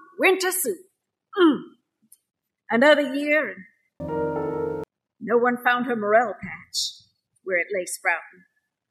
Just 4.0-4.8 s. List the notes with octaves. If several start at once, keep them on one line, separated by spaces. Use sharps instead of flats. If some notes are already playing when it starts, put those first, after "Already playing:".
Already playing: F2 D#3 D5
A#4
A4
A#4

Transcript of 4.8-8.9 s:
no one found her morel patch where it lay sprouting.